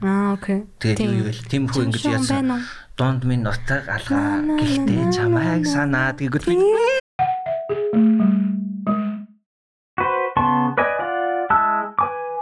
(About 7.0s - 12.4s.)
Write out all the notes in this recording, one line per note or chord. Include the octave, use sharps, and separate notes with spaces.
F#5
E5
G#4
A3
G3
G#3
F#4 B4 C5
C#3 B3 A5 C6 C#6
B4 D5 D#5 G#5
F4 D5 F#5
G#3 E4 A5 E6 F#6
B4 G#5 D6